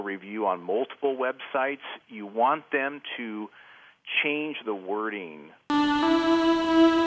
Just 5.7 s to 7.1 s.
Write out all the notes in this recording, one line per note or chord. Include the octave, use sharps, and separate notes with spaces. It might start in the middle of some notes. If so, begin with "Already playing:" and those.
Already playing: D4
E4
E4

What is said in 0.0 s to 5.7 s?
review on multiple websites, you want them to change the wording